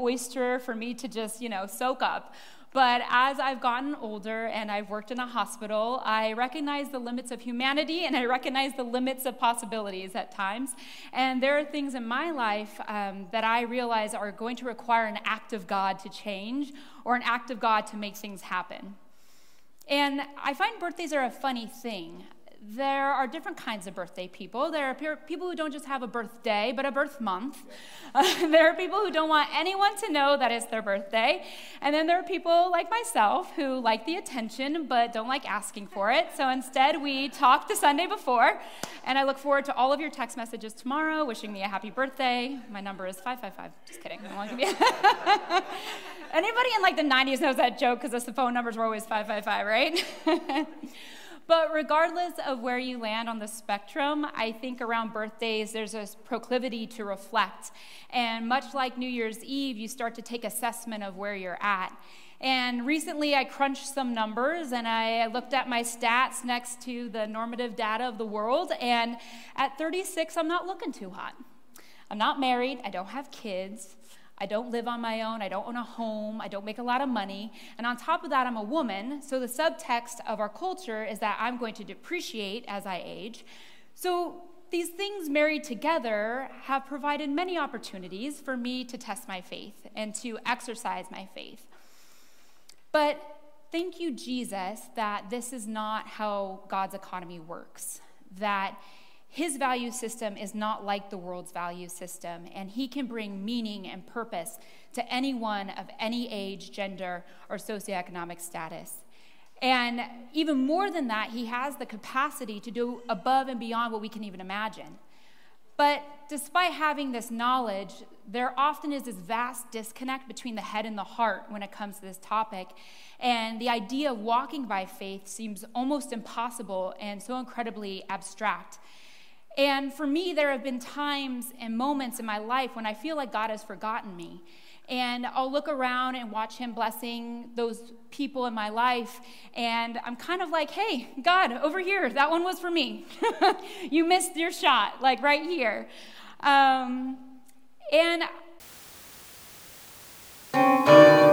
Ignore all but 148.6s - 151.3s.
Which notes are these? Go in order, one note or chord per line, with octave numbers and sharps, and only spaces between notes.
C4 C#4
B2 D3 D#3 D5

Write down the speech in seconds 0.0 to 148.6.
oyster for me to just, you know, soak up. But as I've gotten older and I've worked in a hospital, I recognize the limits of humanity and I recognize the limits of possibilities at times. And there are things in my life um, that I realize are going to require an act of God to change or an act of God to make things happen. And I find birthdays are a funny thing there are different kinds of birthday people. There are people who don't just have a birthday, but a birth month. Uh, there are people who don't want anyone to know that it's their birthday. And then there are people like myself who like the attention, but don't like asking for it. So instead, we talk the Sunday before. And I look forward to all of your text messages tomorrow wishing me a happy birthday. My number is 555. Just kidding. Anybody in like the 90s knows that joke because the phone numbers were always 555, right? But regardless of where you land on the spectrum, I think around birthdays, there's a proclivity to reflect. And much like New Year's Eve, you start to take assessment of where you're at. And recently I crunched some numbers and I looked at my stats next to the normative data of the world. And at 36, I'm not looking too hot. I'm not married, I don't have kids. I don't live on my own. I don't own a home. I don't make a lot of money. And on top of that, I'm a woman. So the subtext of our culture is that I'm going to depreciate as I age. So these things married together have provided many opportunities for me to test my faith and to exercise my faith. But thank you, Jesus, that this is not how God's economy works. That his value system is not like the world's value system, and he can bring meaning and purpose to anyone of any age, gender, or socioeconomic status. And even more than that, he has the capacity to do above and beyond what we can even imagine. But despite having this knowledge, there often is this vast disconnect between the head and the heart when it comes to this topic. And the idea of walking by faith seems almost impossible and so incredibly abstract. And for me, there have been times and moments in my life when I feel like God has forgotten me. And I'll look around and watch Him blessing those people in my life. And I'm kind of like, hey, God, over here, that one was for me. you missed your shot, like right here. Um, and